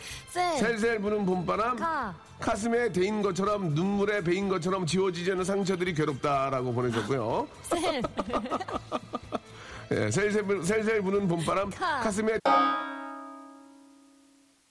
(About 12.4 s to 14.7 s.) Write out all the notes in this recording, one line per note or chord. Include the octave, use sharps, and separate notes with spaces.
C#4 D#4 E4